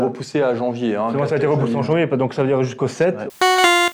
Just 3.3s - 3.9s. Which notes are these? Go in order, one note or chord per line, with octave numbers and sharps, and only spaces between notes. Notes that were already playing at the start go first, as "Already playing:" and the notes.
F#4 F#5
F#5
F4 F5